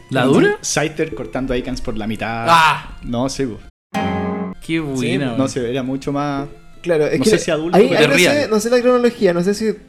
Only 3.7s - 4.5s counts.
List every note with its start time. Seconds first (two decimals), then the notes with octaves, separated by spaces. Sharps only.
3.94 F#2 G#3 C4